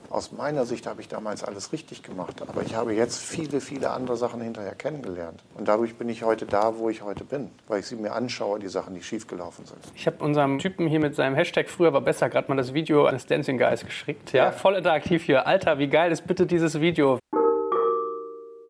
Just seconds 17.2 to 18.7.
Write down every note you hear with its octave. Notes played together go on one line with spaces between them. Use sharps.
D#4 G4 A#4
F#4 A#4 D6